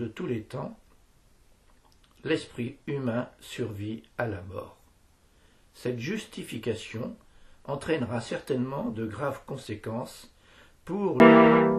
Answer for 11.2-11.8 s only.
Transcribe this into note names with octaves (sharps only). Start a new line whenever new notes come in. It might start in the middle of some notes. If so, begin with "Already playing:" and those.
Already playing: E3 G3 A#3